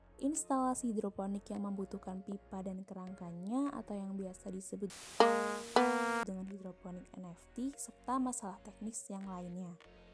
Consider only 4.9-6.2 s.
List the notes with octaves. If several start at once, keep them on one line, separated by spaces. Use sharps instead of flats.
G#3 A#3
A#3 B3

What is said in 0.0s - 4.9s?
instalasi hidroponik yang membutuhkan pipa dan kerangkanya atau yang biasa disebut